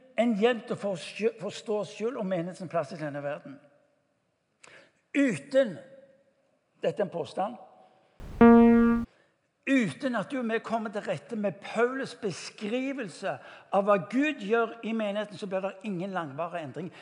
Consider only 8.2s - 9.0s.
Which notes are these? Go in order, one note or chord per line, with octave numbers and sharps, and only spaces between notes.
A#3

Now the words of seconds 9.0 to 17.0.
uten at du og vi kommer til rette med Paulus' beskrivelse av hva Gud gjør i menigheten, så blir det ingen langvarig endring.